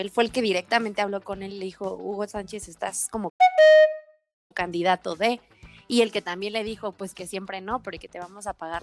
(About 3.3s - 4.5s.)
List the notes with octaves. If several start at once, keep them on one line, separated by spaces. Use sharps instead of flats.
F#5
D#5